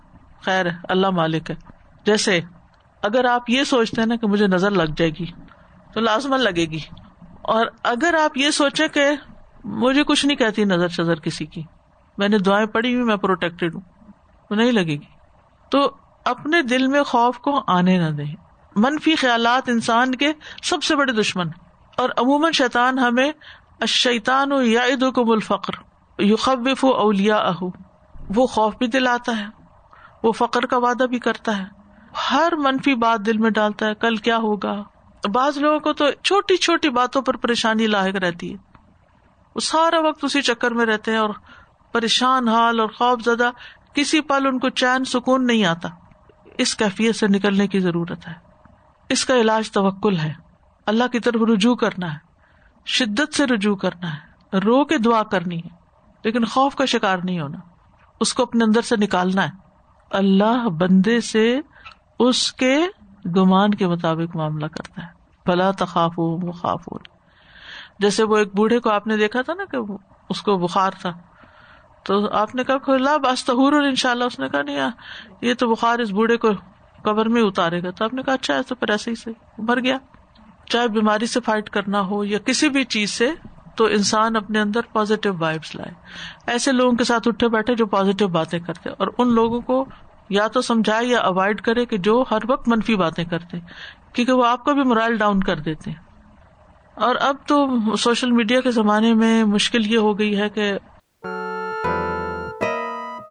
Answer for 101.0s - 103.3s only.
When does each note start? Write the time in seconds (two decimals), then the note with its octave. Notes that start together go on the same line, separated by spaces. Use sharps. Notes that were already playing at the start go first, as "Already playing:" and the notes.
101.24 F#3 A4 F6
101.84 E2 F3 G3 B4
102.61 A#3 A#4 D#5 E5 B5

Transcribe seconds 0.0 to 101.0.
خیر ہے، اللہ مالک ہے۔ جیسے اگر آپ یہ سوچتے ہیں نا کہ مجھے نظر لگ جائے گی، تو لازمن لگے گی۔ اور اگر آپ یہ سوچے کہ مجھے کچھ نہیں کہتی نظر شزر کسی کی، میں نے دعائیں پڑھی ہوئی، میں پروٹیکٹڈ ہوں وہ نہیں لگے گی۔ تو اپنے دل میں خوف کو آنے نہ دیں۔ منفی خیالات انسان کے سب سے بڑے دشمن اور عموماً شیطان ہمیں شیطان یا کو الفقر یو خب اولیا اہ وہ خوف بھی دلاتا ہے، وہ فقر کا وعدہ بھی کرتا ہے۔ ہر منفی بات دل میں ڈالتا ہے، کل کیا ہوگا؟ بعض لوگوں کو تو چھوٹی چھوٹی باتوں پر پریشانی لاحق رہتی ہے۔ وہ سارا وقت اسی چکر میں رہتے ہیں اور پریشان حال اور خوف زدہ کسی پل ان کو چین، سکون نہیں آتا۔ اس کیفیت سے نکلنے کی ضرورت ہے۔ اس کا علاج توکل ہے۔ اللہ کی طرف رجوع کرنا ہے۔ شدت سے رجوع کرنا ہے۔ رو کے دعا کرنی ہے۔ لیکن خوف کا شکار نہیں ہونا۔ اس کو اپنے اندر سے نکالنا ہے۔ اللہ بندے سے اس کے گمان کے مطابق معاملہ کرتا ہے۔ بلا تخاف ہو ہو جیسے وہ ایک بوڑھے کو آپ نے دیکھا تھا نا کہ اس کو بخار تھا۔ تو آپ نے کہا کھلا بس تہور ان شاء اللہ اس نے کہا نہیں، یہ تو بخار اس بوڑھے کو قبر میں اتارے گا تو آپ نے کہا اچھا تو پھر ایسے ہی سے مر گیا۔ چاہے بیماری سے فائٹ کرنا ہو یا کسی بھی چیز سے، تو انسان اپنے اندر پازیٹیو وائبس لائے۔ ایسے لوگوں کے ساتھ اٹھے بیٹھے جو پازیٹیو باتیں کرتے، اور ان لوگوں کو یا تو سمجھائے یا اوائڈ کرے کہ جو ہر وقت منفی باتیں کرتے، کیونکہ وہ آپ کا بھی مرائل ڈاؤن کر دیتے۔ اور اب تو سوشل میڈیا کے زمانے میں مشکل یہ ہو گئی ہے کہ